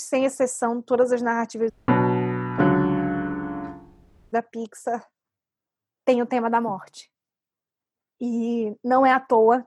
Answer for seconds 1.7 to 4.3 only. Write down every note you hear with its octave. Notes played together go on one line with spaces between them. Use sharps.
B2 F#3 D4
C#2 D3 F#3